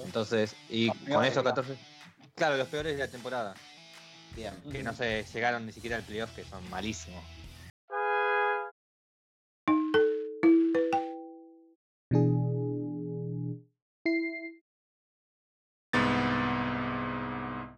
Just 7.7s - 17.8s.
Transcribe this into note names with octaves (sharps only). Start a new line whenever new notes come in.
G#4 B4 F5 G#5
D#4
A4
E4
B4
G5
B2 E3 D4 G#4
E4 C7
C2 G#2 B3 A6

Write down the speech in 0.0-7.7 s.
Entonces, y con esos ¿no? 14. Claro, los peores de la temporada. Bien. Que no se llegaron ni siquiera al playoff, que son malísimos.